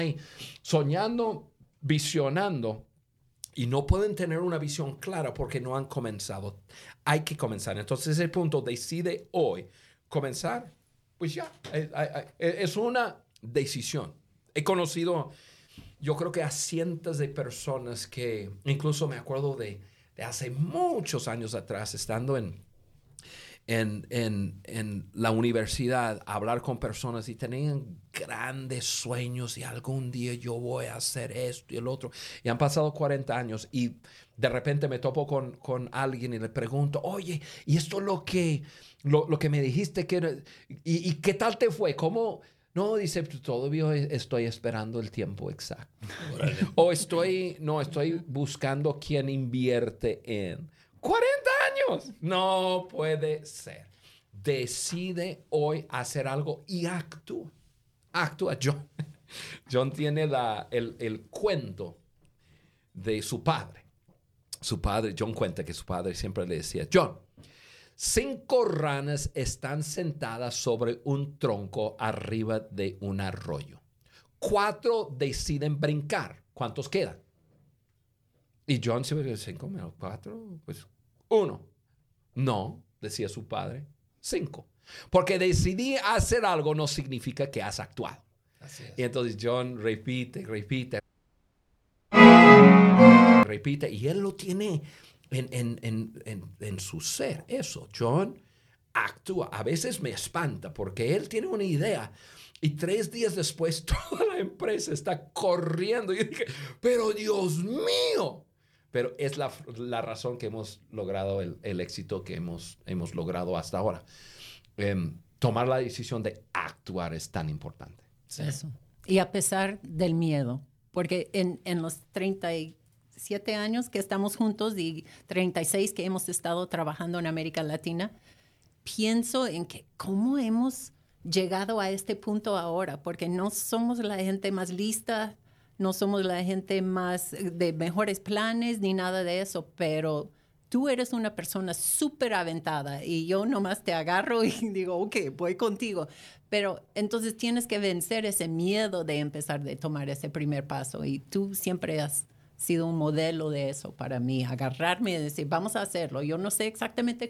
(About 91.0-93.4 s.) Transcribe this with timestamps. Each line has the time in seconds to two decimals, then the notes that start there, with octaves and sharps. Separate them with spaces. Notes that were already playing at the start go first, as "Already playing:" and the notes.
92.16 F3 G#3 A#3 G#4 B4 E5
92.50 C#3 F#3 G#3
92.96 B2 A#3 C5